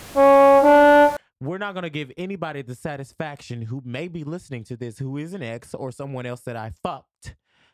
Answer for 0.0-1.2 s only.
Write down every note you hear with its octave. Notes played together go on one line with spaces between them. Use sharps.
C#4
D4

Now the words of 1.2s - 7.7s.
we're not gonna give anybody the satisfaction who may be listening to this, who is an ex or someone else that I fucked,